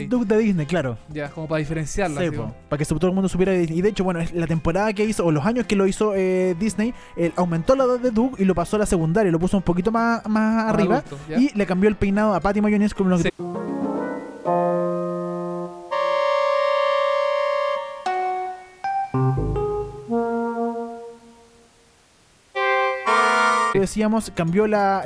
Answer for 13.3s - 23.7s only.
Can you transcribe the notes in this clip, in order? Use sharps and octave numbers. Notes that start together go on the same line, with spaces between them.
F3 F4
G#3 A#4 C#5
C#4
G#3 C4 D4 A4
E4 A#4 B4
F3 D#5
C#5 D5 A#5 C6
F#4
G5
C3
G#1
G#4
A#3
G4 C5
A3 B3 A#4 A#5 C6 D6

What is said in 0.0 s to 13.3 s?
De Duke de Disney, claro. Ya, como para diferenciarla. Sí, para que todo el mundo supiera. Y de hecho, bueno, la temporada que hizo, o los años que lo hizo eh, Disney, él aumentó la edad de Duke y lo pasó a la secundaria, lo puso un poquito más, más arriba. Y le cambió el peinado a Patty Mayonnaise, como lo que Sí.